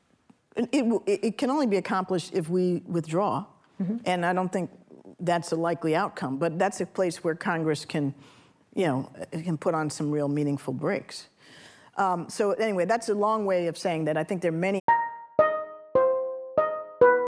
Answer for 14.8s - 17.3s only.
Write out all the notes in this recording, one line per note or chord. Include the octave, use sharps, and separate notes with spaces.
A#5
D#5
C5
D#5
B4